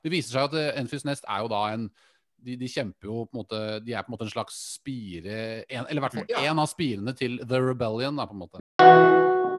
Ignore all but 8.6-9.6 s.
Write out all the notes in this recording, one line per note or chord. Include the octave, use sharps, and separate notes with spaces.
E3 F#4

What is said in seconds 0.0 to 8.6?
Det viser seg at Enfys Nest er jo da en de, de kjemper jo på en måte De er på en måte en slags spire en, Eller i hvert fall Ja. en av spirene til The Rebellion, da, på en måte.